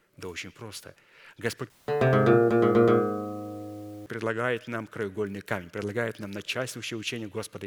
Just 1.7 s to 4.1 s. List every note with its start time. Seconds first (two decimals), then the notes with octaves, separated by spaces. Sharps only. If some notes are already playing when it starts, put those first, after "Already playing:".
1.88 D3
2.01 C3
2.13 G#2
2.26 A#2
2.51 A#2
2.62 G#2
2.75 A#2
2.88 G#2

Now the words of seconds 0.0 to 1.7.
Да очень просто. Господь